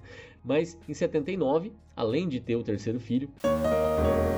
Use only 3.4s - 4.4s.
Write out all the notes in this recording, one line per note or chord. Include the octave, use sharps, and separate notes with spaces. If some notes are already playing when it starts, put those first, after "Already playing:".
D#2 C#5
D#5
A#3
D#5
E1
C#5